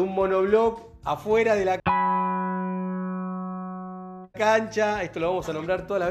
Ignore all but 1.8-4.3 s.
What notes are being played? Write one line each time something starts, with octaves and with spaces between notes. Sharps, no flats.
F#3 G#5 B5